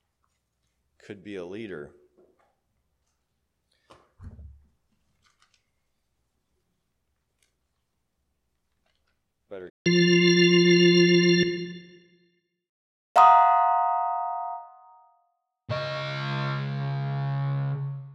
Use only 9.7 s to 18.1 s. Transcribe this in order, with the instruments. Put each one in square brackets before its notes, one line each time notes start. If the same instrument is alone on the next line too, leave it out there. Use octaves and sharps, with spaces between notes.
[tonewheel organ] F3 F4
[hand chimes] D#5 F5 F#5 A#5 C6 D#6
[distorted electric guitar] C#3 D#5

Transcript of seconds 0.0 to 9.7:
could be a leader. Better